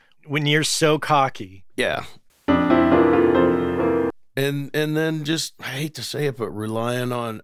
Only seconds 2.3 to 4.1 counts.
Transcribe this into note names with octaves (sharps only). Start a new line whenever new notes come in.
F2 D4
C4 E4
E3 A#3 D4 F4
F4 A4
F2 A4 C5
E3 A#3